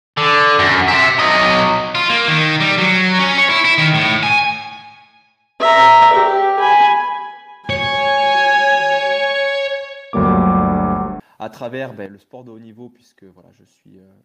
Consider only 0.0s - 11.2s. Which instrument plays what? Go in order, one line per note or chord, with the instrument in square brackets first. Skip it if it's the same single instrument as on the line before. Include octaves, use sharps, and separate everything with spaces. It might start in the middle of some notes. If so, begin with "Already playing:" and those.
[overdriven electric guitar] D3
F#2
C5 E5
F#3 D#5
[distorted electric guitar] F4
A#3
D#3
G3
F#3
C#4
C#5
E4
E4
D#3
A2
G#5
[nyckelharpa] E5 A#5
G4
G#5 B5
[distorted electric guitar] C#5 [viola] G#5
[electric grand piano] G1 D2 F#3 G3 A#3 D6